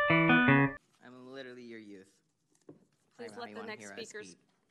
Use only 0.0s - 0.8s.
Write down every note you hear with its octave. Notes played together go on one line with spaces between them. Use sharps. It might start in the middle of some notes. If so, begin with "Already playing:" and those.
Already playing: D5
E3
B3
C#3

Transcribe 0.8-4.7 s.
I'm literally your youth. Please let the next speaker us speakers- speak.